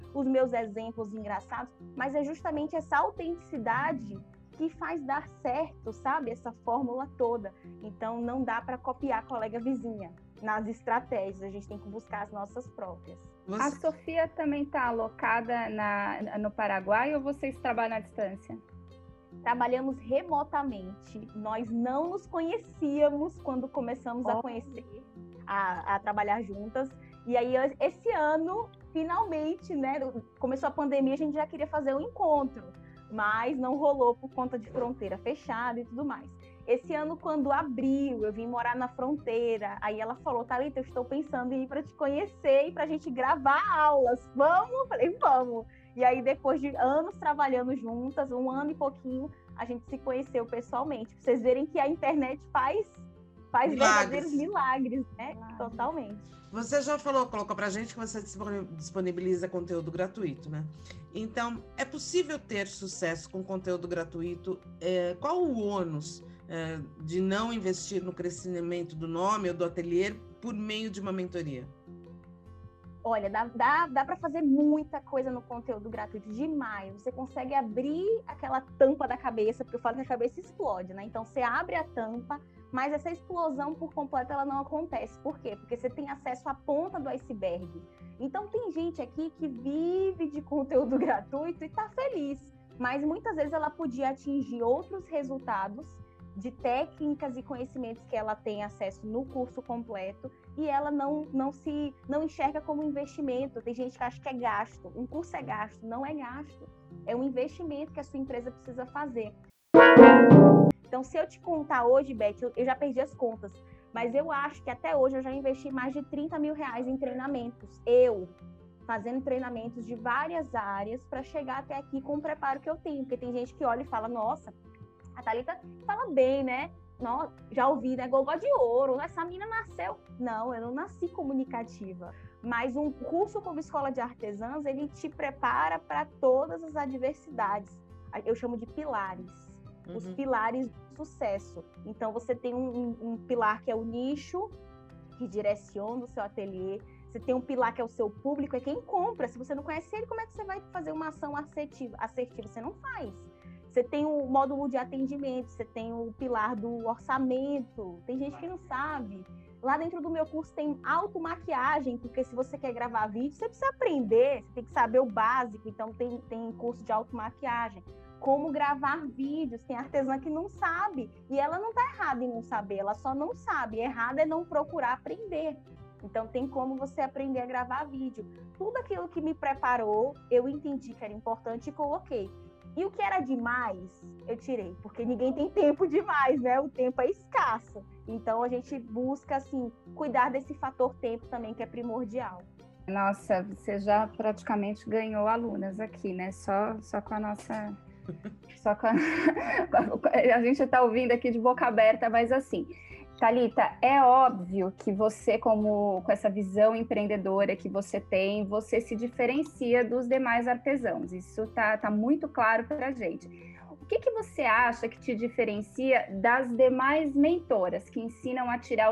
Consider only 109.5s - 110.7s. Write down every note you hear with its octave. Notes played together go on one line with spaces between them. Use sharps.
E4 A#4 B4 C#5
A#3 B3 C#4 A#4 C5
C#3 E3 G3 D4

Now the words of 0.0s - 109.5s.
os meus exemplos engraçados, mas é justamente essa autenticidade que faz dar certo, sabe? Essa fórmula toda. Então não dá para copiar a colega vizinha nas estratégias, a gente tem que buscar as nossas próprias. Você... A Sofia também está alocada na, no Paraguai ou vocês trabalham à distância? Trabalhamos remotamente. Nós não nos conhecíamos quando começamos oh. a conhecer, a, a, trabalhar juntas. E aí, esse ano, finalmente, né? Começou a pandemia, a gente já queria fazer um encontro, mas não rolou por conta de fronteira fechada e tudo mais. Esse ano, quando abriu, eu vim morar na fronteira. Aí ela falou: Thalita, eu estou pensando em ir para te conhecer e para a gente gravar aulas. Vamos? Eu falei: vamos. E aí, depois de anos trabalhando juntas, um ano e pouquinho, a gente se conheceu pessoalmente. Pra vocês verem que a internet faz, faz milagres. verdadeiros milagres, né? Milagres. Totalmente. Você já falou, colocou pra gente que você disponibiliza conteúdo gratuito, né? Então, é possível ter sucesso com conteúdo gratuito? É, qual o ônus é, de não investir no crescimento do nome ou do ateliê por meio de uma mentoria? Olha, dá, dá, dá para fazer muita coisa no conteúdo gratuito, demais. Você consegue abrir aquela tampa da cabeça, porque eu falo que a cabeça explode, né? Então você abre a tampa, mas essa explosão por completo ela não acontece. Por quê? Porque você tem acesso à ponta do iceberg. Então tem gente aqui que vive de conteúdo gratuito e está feliz, mas muitas vezes ela podia atingir outros resultados de técnicas e conhecimentos que ela tem acesso no curso completo e ela não, não se não enxerga como investimento. Tem gente que acha que é gasto. Um curso é gasto, não é gasto. É um investimento que a sua empresa precisa fazer.